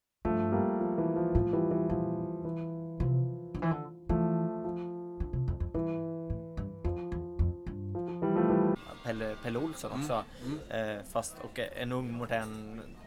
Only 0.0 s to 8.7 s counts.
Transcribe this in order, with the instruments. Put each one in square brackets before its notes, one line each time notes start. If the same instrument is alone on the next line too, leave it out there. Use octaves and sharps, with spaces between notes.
[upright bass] G2 [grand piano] F3 A3
[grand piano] G3 A#3
F3
E3
F3
[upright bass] A2 [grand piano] F3
[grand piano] E3 G3
E3 G3
[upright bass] A#2 [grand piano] F3
[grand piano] E3
[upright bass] C3 [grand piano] F3
[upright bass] D3
E3
D3
[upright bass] E3 [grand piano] F3 A3
[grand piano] F3
[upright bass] D3
C3
F2
F2
[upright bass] G2 [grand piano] E3
[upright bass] A2
G2
[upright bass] F2 [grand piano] F3
[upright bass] E2
F2
G2
[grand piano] F3
F3
E3 G3
F3 A3
E3 G3